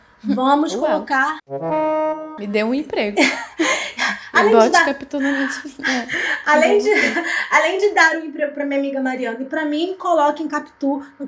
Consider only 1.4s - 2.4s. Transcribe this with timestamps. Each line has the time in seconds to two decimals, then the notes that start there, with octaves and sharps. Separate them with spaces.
1.49 C#3
1.60 E3
1.70 D#4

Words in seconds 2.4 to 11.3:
Me deu um emprego. Além de dar-. É. Além de, além de dar um emprego pra minha amiga Mariana e pra mim, coloquem Capitu no